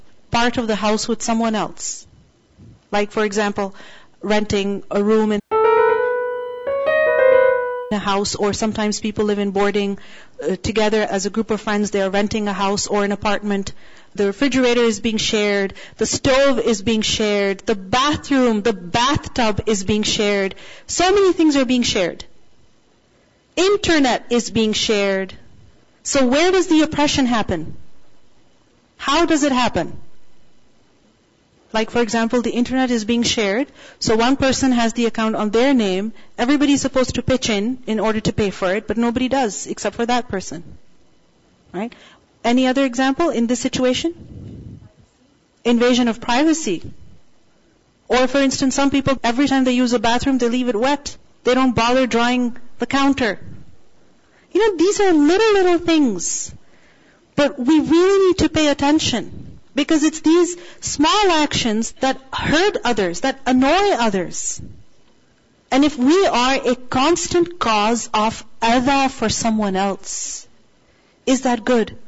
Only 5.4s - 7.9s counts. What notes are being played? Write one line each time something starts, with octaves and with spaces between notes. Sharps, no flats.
A4
A#4
B4
B4
C#5
D#5
B4
C5
B4